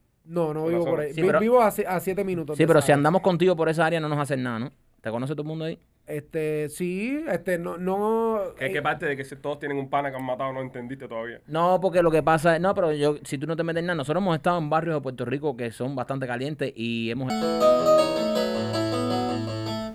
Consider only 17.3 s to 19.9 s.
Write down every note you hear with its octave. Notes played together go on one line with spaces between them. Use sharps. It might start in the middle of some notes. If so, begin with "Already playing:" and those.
Already playing: A3 F#5
E3
B2 D#5
E2
D#5
D#4 C#5
A3
F#3 B4
A2
A2 E4
B3
F#3
A2
A2
A3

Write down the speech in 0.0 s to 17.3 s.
No, no por vivo por ahí. Sí, Vi- pero- Vivo a, a siete minutos. Sí, pero si andamos contigo por esa área no nos hacen nada, ¿no? ¿Te conoce todo el mundo ahí? Este, sí, este, no, no... ¿Qué, eh, qué parte de que todos tienen un pana que han matado no entendiste todavía? No, porque lo que pasa es, no, pero yo, si tú no te metes en nada, nosotros hemos estado en barrios de Puerto Rico que son bastante calientes y hemos